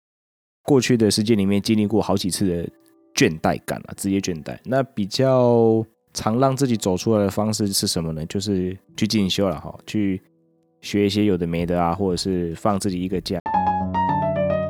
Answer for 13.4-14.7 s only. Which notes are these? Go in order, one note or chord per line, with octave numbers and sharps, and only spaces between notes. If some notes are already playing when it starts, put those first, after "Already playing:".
A5
F#2 G#5
G#5
F#2
A#5
D3 A5
E5
F#2 D5
D#5